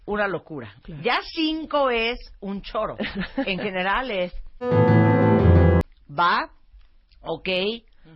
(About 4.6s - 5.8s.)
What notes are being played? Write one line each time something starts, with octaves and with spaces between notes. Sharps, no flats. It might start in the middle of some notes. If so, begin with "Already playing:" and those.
Already playing: B3
A2 E3
E3
C4
G3
F2 E3
E3